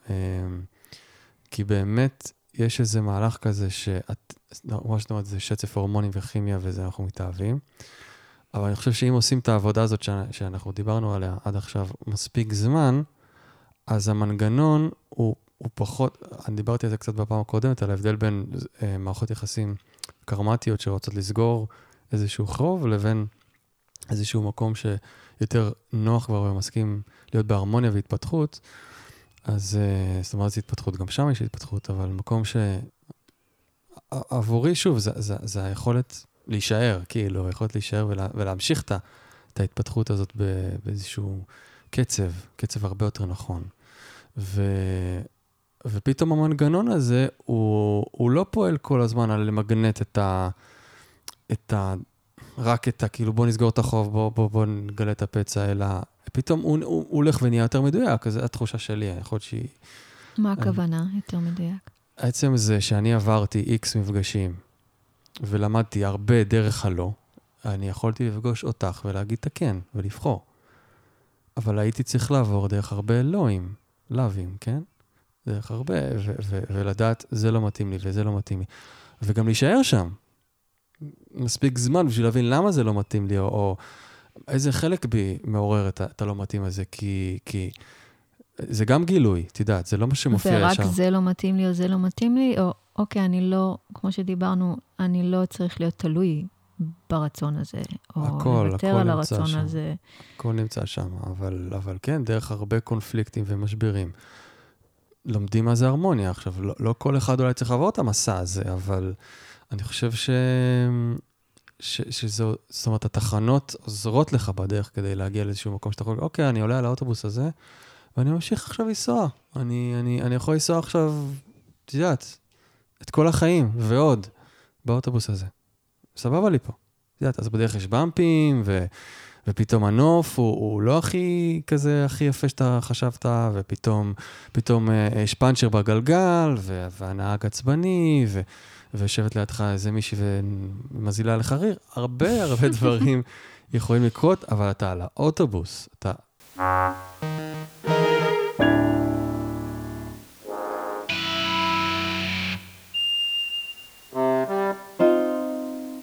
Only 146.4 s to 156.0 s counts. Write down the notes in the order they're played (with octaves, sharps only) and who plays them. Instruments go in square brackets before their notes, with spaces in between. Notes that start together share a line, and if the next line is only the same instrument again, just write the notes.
[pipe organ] F#2
[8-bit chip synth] D#3
[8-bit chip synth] D#3 E3 D#5 [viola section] G#4 A#4
[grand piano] D1 D4 E4 G#6 F7
[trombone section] A#1 F2 G#2
[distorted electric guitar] F#2 B4 [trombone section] E4
[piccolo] F7
[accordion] C3
G3
[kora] C4 D#4 F4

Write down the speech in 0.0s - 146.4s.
אמ, כי באמת יש איזה מהלך כזה שאת, מה שאת אומרת, זה שצף הורמונים וכימיה וזה, אנחנו מתאהבים. אבל אני חושב שאם עושים את העבודה הזאת שאנחנו דיברנו עליה עד עכשיו מספיק זמן, אז המנגנון הוא, הוא פחות, אני דיברתי על זה קצת בפעם הקודמת, על ההבדל בין אה, מערכות יחסים קרמטיות שרוצות לסגור איזשהו חוב, לבין איזשהו מקום שיותר נוח כבר ומסכים להיות בהרמוניה והתפתחות. אז אה, זאת אומרת, זו התפתחות, גם שם יש התפתחות, אבל מקום ש... עבורי, שוב, זה, זה, זה היכולת להישאר, כאילו, היכולת להישאר ולה, ולהמשיך את ההתפתחות הזאת באיזשהו קצב, קצב הרבה יותר נכון. ו, ופתאום המנגנון הזה, הוא, הוא לא פועל כל הזמן על למגנט את ה... את ה... רק את ה... כאילו, בוא נסגור את החוב, בוא, בוא, בוא נגלה את הפצע, אלא פתאום הוא, הוא, הוא הולך ונהיה יותר מדויק, זו התחושה שלי, יכול להיות שהיא... מה הכוונה אני... יותר מדויק? עצם זה שאני עברתי איקס מפגשים ולמדתי הרבה דרך הלא, אני יכולתי לפגוש אותך ולהגיד את הכן ולבחור. אבל הייתי צריך לעבור דרך הרבה אלוהים, לאווים, כן? דרך הרבה, ו- ו- ולדעת, זה לא מתאים לי וזה לא מתאים לי. וגם להישאר שם. מספיק זמן בשביל להבין למה זה לא מתאים לי, או, או איזה חלק בי מעורר את, את הלא מתאים הזה, כי, כי זה גם גילוי, את יודעת, זה לא מה שמופיע ישר. ורק זה לא מתאים לי או זה לא מתאים לי, או אוקיי, אני לא, כמו שדיברנו, אני לא צריך להיות תלוי ברצון הזה, או הכל, לוותר הכל על הרצון שם. הזה. הכל נמצא שם, אבל, אבל כן, דרך הרבה קונפליקטים ומשברים. לומדים מה זה הרמוניה. עכשיו, לא, לא כל אחד אולי צריך לעבור את המסע הזה, אבל אני חושב ש... ש... שזו, זאת אומרת, התחנות עוזרות לך בדרך כדי להגיע לאיזשהו מקום שאתה יכול, אוקיי, אני עולה על האוטובוס הזה, ואני ממשיך עכשיו לנסוע. אני, אני, אני יכול לנסוע עכשיו, את יודעת, את כל החיים ועוד באוטובוס הזה. סבבה לי פה. את יודעת, אז בדרך יש במפים, ו... ופתאום הנוף הוא, הוא לא הכי כזה, הכי יפה שאתה חשבת, ופתאום פתאום אה, יש פאנצ'ר בגלגל, והנהג עצבני, ו, ויושבת לידך איזה מישהי ומזילה לך ריר. הרבה הרבה דברים יכולים לקרות, אבל אתה על האוטובוס, אתה